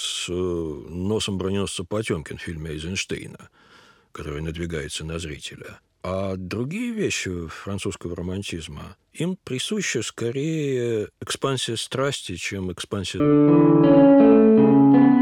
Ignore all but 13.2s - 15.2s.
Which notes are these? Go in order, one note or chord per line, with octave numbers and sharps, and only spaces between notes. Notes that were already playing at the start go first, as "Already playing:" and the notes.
Already playing: D3 D4
E3
C#4
A3
C#3
B3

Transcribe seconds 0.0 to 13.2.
с э, носом броненосца Потемкин в фильме Эйзенштейна, который надвигается на зрителя. А другие вещи французского романтизма, им присуща скорее экспансия страсти, чем экспансия